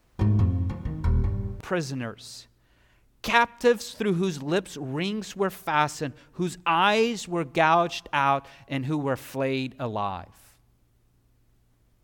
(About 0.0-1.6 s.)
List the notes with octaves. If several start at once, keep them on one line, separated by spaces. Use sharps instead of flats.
G#2 A3
F2
F3
D#3
D#1
G2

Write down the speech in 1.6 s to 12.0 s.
prisoners, captives through whose lips rings were fastened, whose eyes were gouged out, and who were flayed alive.